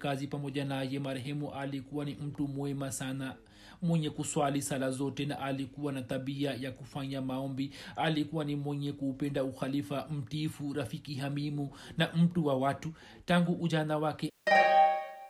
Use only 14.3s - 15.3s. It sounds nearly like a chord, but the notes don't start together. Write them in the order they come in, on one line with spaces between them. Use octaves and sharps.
D#5 G5 C#5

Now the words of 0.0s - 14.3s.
kazi pamoja naye. Marehemu alikuwa ni mtu mwema sana mwenye kuswali sala zote na alikuwa na tabia ya kufanya maombi. Alikuwa ni mwenye kuupenda ukhalifa mtifu rafiki hamimu na mtu wa watu. Tangu ujana wake